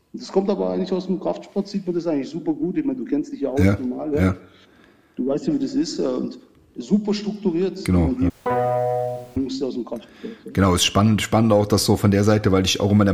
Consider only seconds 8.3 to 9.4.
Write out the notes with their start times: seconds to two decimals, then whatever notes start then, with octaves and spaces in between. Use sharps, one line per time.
8.46 B2 B3 B4 D#5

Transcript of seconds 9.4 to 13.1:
Jungs aus dem Kraftsport. Genau, ist spannend, spannend auch das so von der Seite, weil ich auch immer der